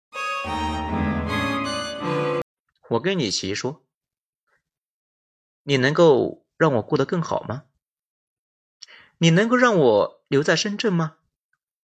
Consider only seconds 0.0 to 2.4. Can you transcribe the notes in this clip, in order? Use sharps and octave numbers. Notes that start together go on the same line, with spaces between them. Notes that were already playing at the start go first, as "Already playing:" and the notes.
C#5 D#6
D#2 A3 G5 A#5
E2 D3 G#3 A3
A2 C#4 D4 G#4 C6 D#6
D5 F#6
D3 F3 C#4 B4